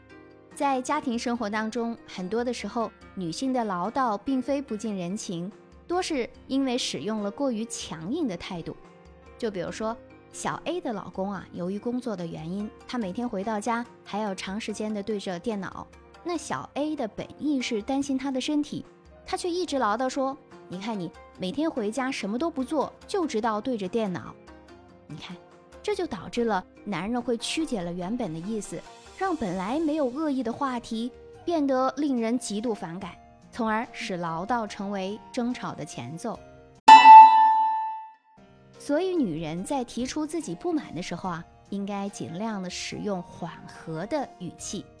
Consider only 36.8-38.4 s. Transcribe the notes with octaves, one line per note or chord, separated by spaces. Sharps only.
A5 B5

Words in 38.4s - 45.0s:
所以女人在提出自己不满的时候啊，应该尽量的使用缓和的语气，